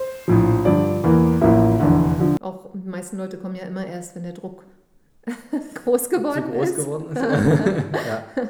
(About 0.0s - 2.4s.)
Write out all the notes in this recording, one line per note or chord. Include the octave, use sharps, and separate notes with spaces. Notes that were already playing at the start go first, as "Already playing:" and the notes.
Already playing: C5
A#1 A2 F3
G2 D3 F3 D5
E2 E3 A#3
A1 A2 F3 A#3 E5
F1 E2 D3
D3 F3